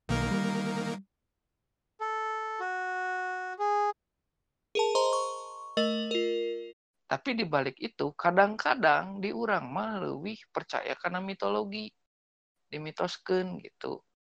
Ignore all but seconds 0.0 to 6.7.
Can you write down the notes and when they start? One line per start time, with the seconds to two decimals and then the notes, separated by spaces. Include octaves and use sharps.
0.09 B1 D#3 A#3 A#4
0.31 G3
2.01 A4
2.60 F#4
3.59 G#4
4.75 G#4 A#4 A5
4.95 C5 D#5 A#5 C6
5.13 C#6
5.77 A3 A#4 D#5 F#7
6.11 F4 A#4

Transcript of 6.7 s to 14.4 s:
tapi di balik itu kadang-kadang di orang mah lebih percaya karena mitologi dimitoskan gitu.